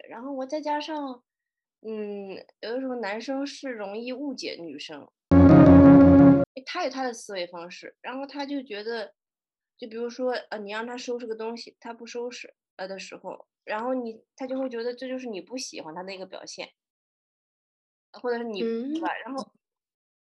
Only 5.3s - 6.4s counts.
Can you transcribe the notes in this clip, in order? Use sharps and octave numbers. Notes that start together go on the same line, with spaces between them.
F2 C#4
C#3 F3 D#4
F2 C#4
C#3 F3
F2
C#3 F3